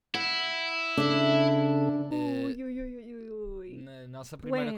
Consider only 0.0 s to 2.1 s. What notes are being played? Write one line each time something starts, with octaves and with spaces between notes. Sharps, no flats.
E4 F#5
C#3 D4 A4 E5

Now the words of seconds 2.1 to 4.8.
Eh, ui, ui, ui, ui. Na nossa primeira